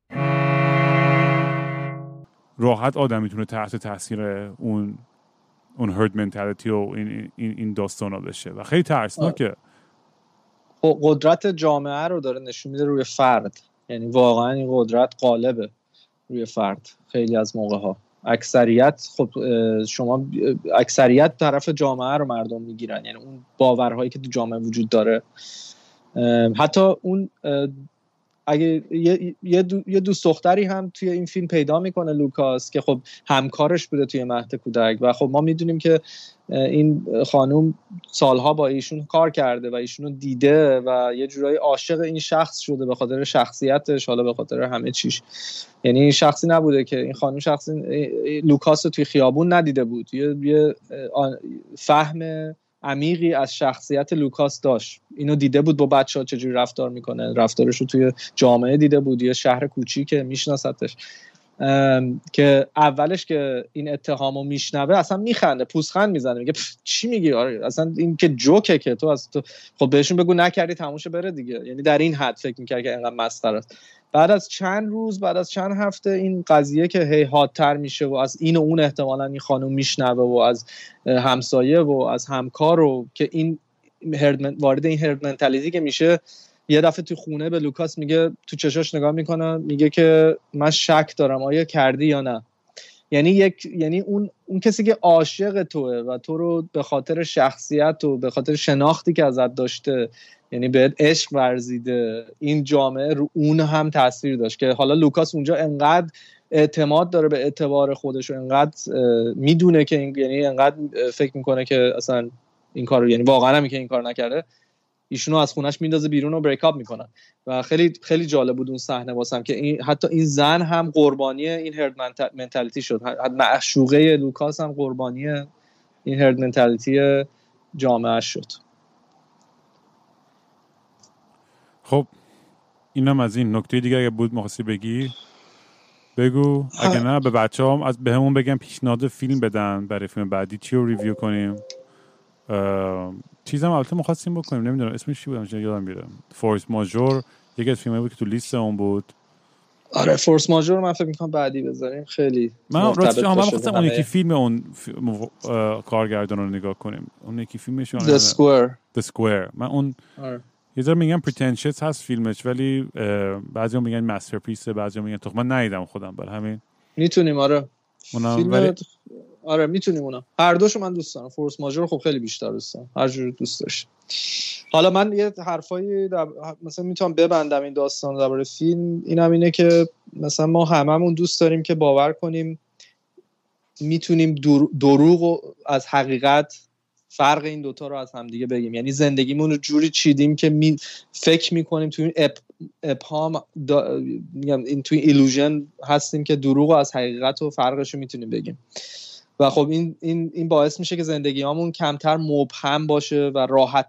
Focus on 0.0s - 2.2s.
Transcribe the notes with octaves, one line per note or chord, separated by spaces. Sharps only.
C#3 E3